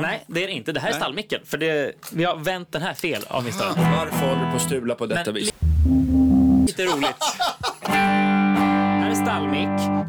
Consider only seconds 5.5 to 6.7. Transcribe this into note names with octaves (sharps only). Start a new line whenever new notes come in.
D#2
C4
C4
G3